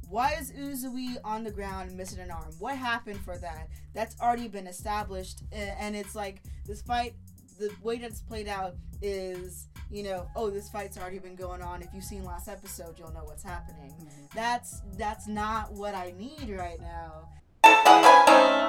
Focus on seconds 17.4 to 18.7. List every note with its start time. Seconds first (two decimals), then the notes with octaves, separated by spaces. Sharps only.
17.64 A4 A5
17.85 E3 G#4 F#5
18.03 A3 C#4 B4 G#5
18.27 A3 C4 C#4 D#4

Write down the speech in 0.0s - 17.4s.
Why is Uzui on the ground missing an arm? What happened for that? That's already been established, and it's like this fight. The way that it's played out is, you know, oh, this fight's already been going on. If you've seen last episode, you'll know what's happening. Mm-hmm. That's that's not what I need right now.